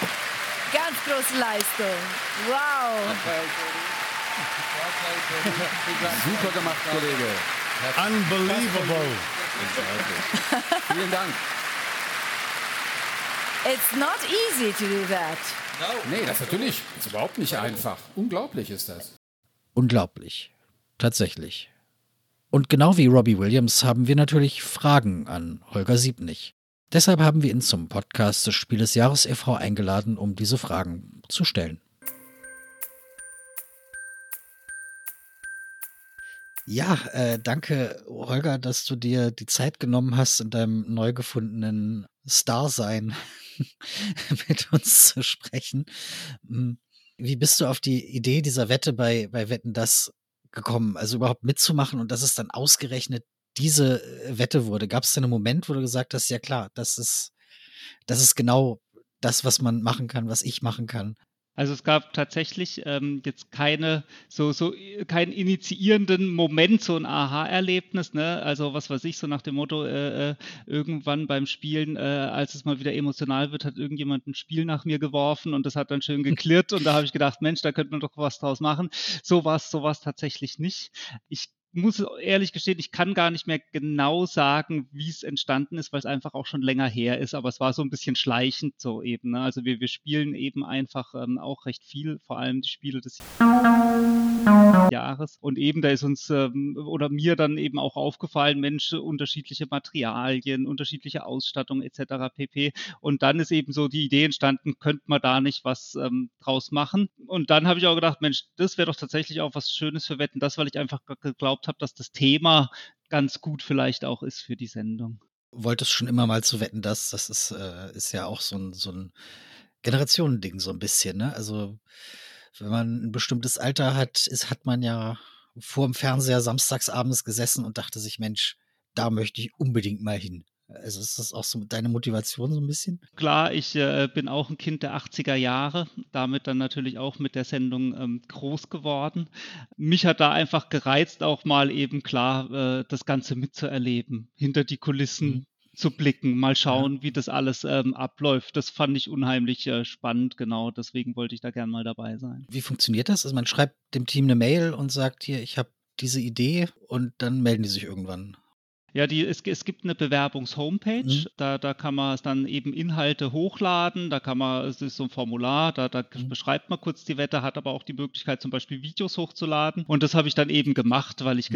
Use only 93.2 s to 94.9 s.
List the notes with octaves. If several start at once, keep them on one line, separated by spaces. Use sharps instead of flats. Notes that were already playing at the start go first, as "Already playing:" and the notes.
A#3
B3
A#3
G#3
F#3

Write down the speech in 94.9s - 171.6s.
Jahres. Und eben da ist uns ähm, oder mir dann eben auch aufgefallen, Mensch, unterschiedliche Materialien, unterschiedliche Ausstattung etc. pp. Und dann ist eben so die Idee entstanden, könnte man da nicht was ähm, draus machen. Und dann habe ich auch gedacht, Mensch, das wäre doch tatsächlich auch was Schönes für Wetten, das, weil ich einfach geglaubt habe, dass das Thema ganz gut vielleicht auch ist für die Sendung. Wolltest schon immer mal zu wetten, dass das ist, äh, ist ja auch so ein, so ein Generationending so ein bisschen, ne? Also wenn man ein bestimmtes Alter hat, ist, hat man ja vor dem Fernseher samstagsabends gesessen und dachte sich, Mensch, da möchte ich unbedingt mal hin. Also ist das auch so deine Motivation so ein bisschen? Klar, ich äh, bin auch ein Kind der 80er Jahre, damit dann natürlich auch mit der Sendung ähm, groß geworden. Mich hat da einfach gereizt, auch mal eben klar äh, das Ganze mitzuerleben, hinter die Kulissen. Mhm zu blicken, mal schauen, ja. wie das alles ähm, abläuft. Das fand ich unheimlich äh, spannend, genau. Deswegen wollte ich da gerne mal dabei sein. Wie funktioniert das? Also man schreibt dem Team eine Mail und sagt hier, ich habe diese Idee und dann melden die sich irgendwann. Ja, die, es, es gibt eine Bewerbungs-Homepage, mhm. da, da kann man dann eben Inhalte hochladen, da kann man, es ist so ein Formular, da, da mhm. beschreibt man kurz die Wette, hat aber auch die Möglichkeit, zum Beispiel Videos hochzuladen. Und das habe ich dann eben gemacht, weil ich mhm.